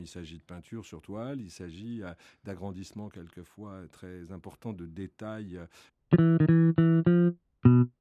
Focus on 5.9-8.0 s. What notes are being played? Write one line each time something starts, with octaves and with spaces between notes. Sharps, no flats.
F3
E3
D#3
E3
E3
F3
B2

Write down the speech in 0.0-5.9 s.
Il s'agit de peinture sur toile, il s'agit d'agrandissement quelquefois très important de détails